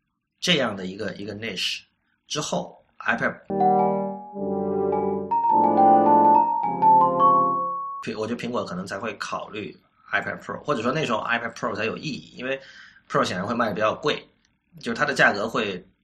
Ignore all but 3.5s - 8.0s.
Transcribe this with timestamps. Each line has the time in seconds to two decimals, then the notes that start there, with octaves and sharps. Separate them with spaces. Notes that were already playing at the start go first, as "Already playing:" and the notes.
Already playing: D#2 D#3 G3
3.60 F#5
3.79 G#5
4.35 F#2 D3 G3
4.92 G#5
5.31 A#5
5.44 A#5
5.49 A2 F3 G#3 B3 D4 A5
5.64 G#5
5.77 G5
6.06 A5
6.25 A5
6.35 A#5
6.63 C#2 C3 F3 G#5
6.82 A5
7.01 C6
7.20 C#6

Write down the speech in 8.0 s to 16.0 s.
我觉得苹果可能才会考虑 iPad Pro，或者说那时候 iPad Pro 才有意义，因为 Pro 显然会卖的比较贵，就是它的价格会